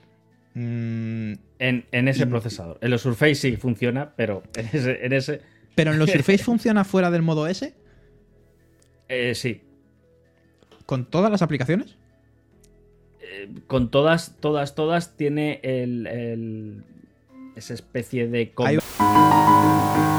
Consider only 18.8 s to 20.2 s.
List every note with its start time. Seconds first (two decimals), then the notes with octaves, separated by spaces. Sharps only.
18.99 G#2 B5
19.15 D#3 B5
19.31 D#3 A#5
19.47 G#2 B5
19.63 D#3
19.79 D#3
19.95 D#3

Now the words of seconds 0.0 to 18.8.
Mm, en, ese procesador. En los Surface sí funciona, pero en ese. ¿Pero en los Surface funciona fuera del modo S? Eh, sí. ¿Con todas las aplicaciones? Eh, con todas, todas, todas tiene el, esa especie de conversor.